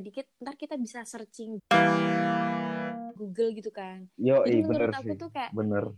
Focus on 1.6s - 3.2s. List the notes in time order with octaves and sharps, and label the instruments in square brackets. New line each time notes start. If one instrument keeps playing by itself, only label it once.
[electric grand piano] E3 G3 [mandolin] A#3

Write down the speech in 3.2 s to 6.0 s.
Google gitu kan Yo, jadi bener menurut aku sih. tuh kayak Bener.